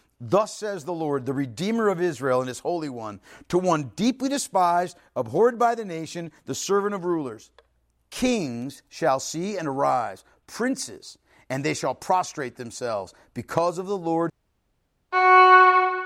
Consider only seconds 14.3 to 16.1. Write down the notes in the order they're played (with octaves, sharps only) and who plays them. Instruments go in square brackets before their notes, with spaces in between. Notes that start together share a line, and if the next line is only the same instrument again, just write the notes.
[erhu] F#4